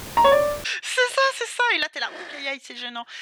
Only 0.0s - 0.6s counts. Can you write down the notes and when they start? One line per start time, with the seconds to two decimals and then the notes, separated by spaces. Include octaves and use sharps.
0.17 A#5
0.24 C#5
0.32 D5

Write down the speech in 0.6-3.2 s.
C'est ça, c'est ça. Et là, t'es là, c'est gênant.